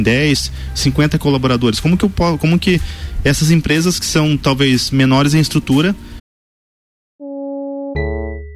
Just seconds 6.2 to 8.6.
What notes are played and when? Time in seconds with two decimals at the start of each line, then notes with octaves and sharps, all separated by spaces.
7.21 C#4
7.95 D2 A2 G#4 B6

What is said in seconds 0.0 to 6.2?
10, 50 colaboradores, como que eu como que essas empresas que são talvez menores em estrutura